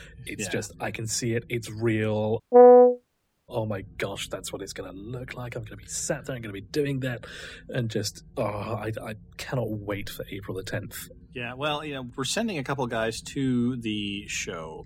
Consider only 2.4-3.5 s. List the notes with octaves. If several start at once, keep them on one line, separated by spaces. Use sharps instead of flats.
B3